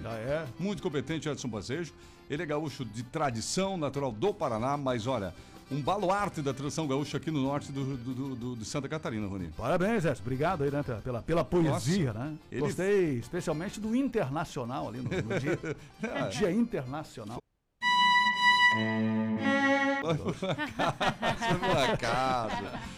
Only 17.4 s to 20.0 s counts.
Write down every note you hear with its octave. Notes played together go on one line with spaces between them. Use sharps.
B5
B5
A2
C#4